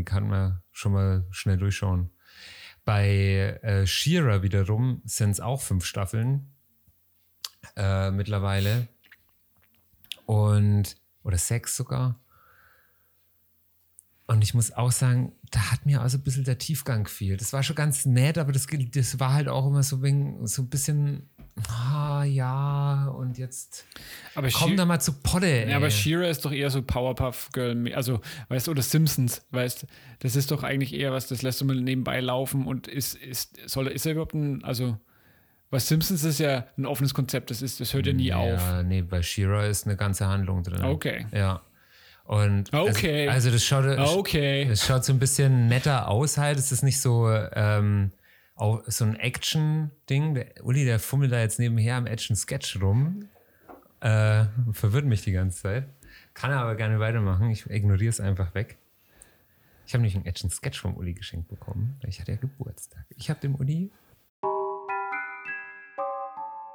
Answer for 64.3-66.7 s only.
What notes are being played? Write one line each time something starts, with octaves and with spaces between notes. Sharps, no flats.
G4 D#5 G#5 A#5 B5 C#6
G5 B5 F6 A6 B6 D#7
D#6 E6 F#6 C7 D7
G#6 B6 E7
C#5 G5 C6 D6 D#6
A5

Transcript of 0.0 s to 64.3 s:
die kann man schon mal schnell durchschauen. Bei äh, She-Ra wiederum sind es auch fünf Staffeln äh, mittlerweile. Und, oder sechs sogar. Und ich muss auch sagen, da hat mir also ein bisschen der Tiefgang gefehlt. Das war schon ganz nett, aber das, das war halt auch immer so, wegen, so ein bisschen, ah ja, und jetzt Aber komm She- da mal zu Podde. Ja, aber She-Ra ist doch eher so Powerpuff Girl, also, weißt du, oder Simpsons, weißt das ist doch eigentlich eher was, das lässt du mal nebenbei laufen und ist, ist, soll, ist er überhaupt ein, also, was Simpsons ist ja ein offenes Konzept, das ist, das hört ja nie auf. Ja, nee, bei She-Ra ist eine ganze Handlung drin. Okay. Ja. Und Okay. Also, also das schaut, Okay. es schaut so ein bisschen netter aus halt. Es ist nicht so, ähm, auch so ein Action-Ding. Der Uli, der fummelt da jetzt nebenher am Action-Sketch rum. Äh, verwirrt mich die ganze Zeit. Kann er aber gerne weitermachen. Ich ignoriere es einfach weg. Ich habe nämlich einen Action-Sketch vom Uli geschenkt bekommen. weil Ich hatte ja Geburtstag. Ich habe dem Uli